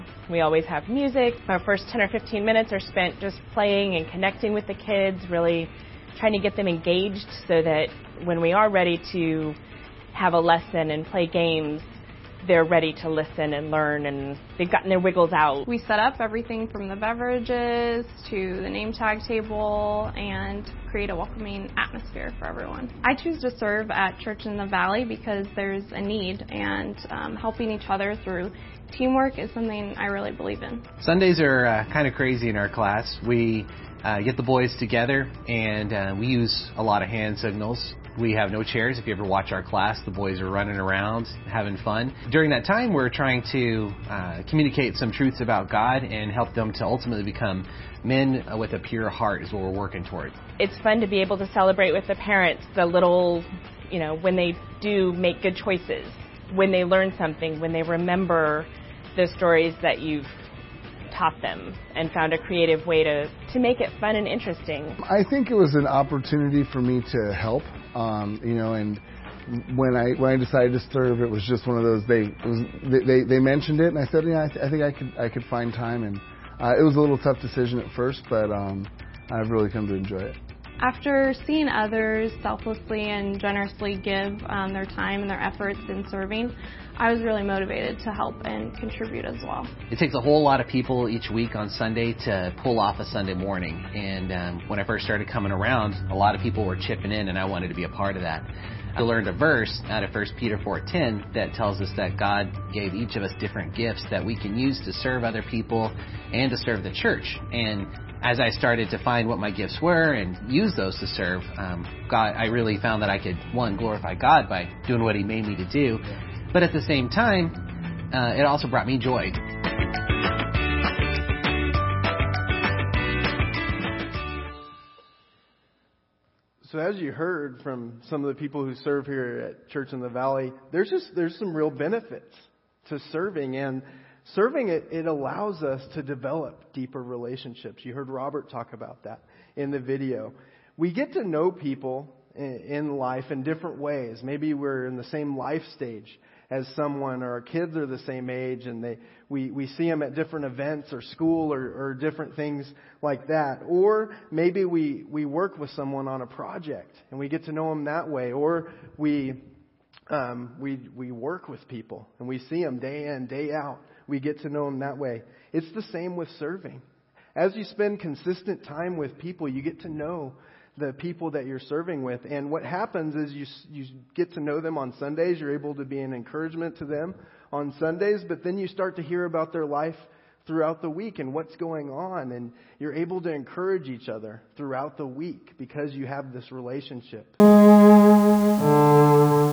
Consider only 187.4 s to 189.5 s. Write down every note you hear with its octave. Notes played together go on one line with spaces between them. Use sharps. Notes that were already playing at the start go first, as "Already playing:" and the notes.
Already playing: G#3
D3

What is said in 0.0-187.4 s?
We always have music. Our first 10 or 15 minutes are spent just playing and connecting with the kids, really trying to get them engaged so that when we are ready to have a lesson and play games, they're ready to listen and learn and they've gotten their wiggles out. We set up everything from the beverages to the name tag table and create a welcoming atmosphere for everyone. I choose to serve at Church in the Valley because there's a need and um, helping each other through teamwork is something I really believe in. Sundays are uh, kind of crazy in our class. We uh, get the boys together and uh, we use a lot of hand signals. We have no chairs. If you ever watch our class, the boys are running around having fun. During that time, we're trying to uh, communicate some truths about God and help them to ultimately become men with a pure heart is what we're working towards. It's fun to be able to celebrate with the parents the little, you know, when they do make good choices, when they learn something, when they remember the stories that you've taught them and found a creative way to, to make it fun and interesting. I think it was an opportunity for me to help, um, you know, and when I when I decided to serve, it was just one of those. They was, they they mentioned it, and I said, yeah, I, th- I think I could I could find time, and uh, it was a little tough decision at first, but um, I've really come to enjoy it. After seeing others selflessly and generously give um, their time and their efforts in serving, I was really motivated to help and contribute as well. It takes a whole lot of people each week on Sunday to pull off a Sunday morning. And um, when I first started coming around, a lot of people were chipping in, and I wanted to be a part of that. I learned a verse out of 1 Peter 4:10 that tells us that God gave each of us different gifts that we can use to serve other people and to serve the church. And as I started to find what my gifts were and use those to serve, um, God, I really found that I could one glorify God by doing what He made me to do, but at the same time, uh, it also brought me joy. So as you heard from some of the people who serve here at Church in the Valley, there's just there's some real benefits to serving and serving it it allows us to develop deeper relationships. You heard Robert talk about that in the video. We get to know people in life in different ways. Maybe we're in the same life stage as someone or our kids are the same age and they we we see them at different events or school or, or different things like that. Or maybe we we work with someone on a project and we get to know them that way. Or we um, we we work with people and we see them day in day out. We get to know them that way. It's the same with serving. As you spend consistent time with people you get to know the people that you're serving with. And what happens is you, you get to know them on Sundays. You're able to be an encouragement to them on Sundays, but then you start to hear about their life throughout the week and what's going on. And you're able to encourage each other throughout the week because you have this relationship